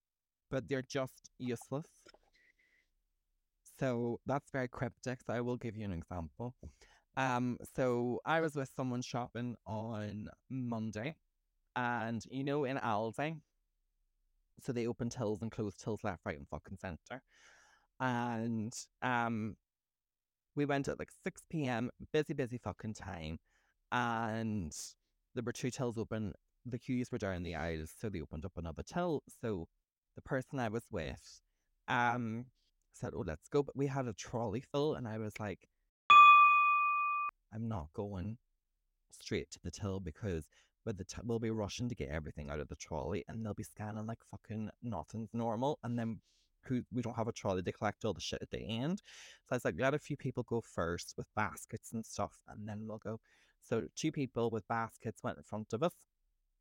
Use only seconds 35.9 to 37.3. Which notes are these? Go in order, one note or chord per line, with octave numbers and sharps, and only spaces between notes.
D6 D#7